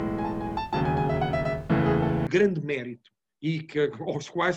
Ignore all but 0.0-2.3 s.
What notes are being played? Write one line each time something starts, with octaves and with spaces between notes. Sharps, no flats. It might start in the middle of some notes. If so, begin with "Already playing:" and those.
Already playing: B1 A2 E3 G#3
G#5
A5
G#5
A5
E1 D#2 C#3 F#3 A5
G#5
G#5
E5
F#5
E5
E5
F#1 E2 C#3 E3 A3
G#4
A4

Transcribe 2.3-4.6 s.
grande mérito e que, aos quais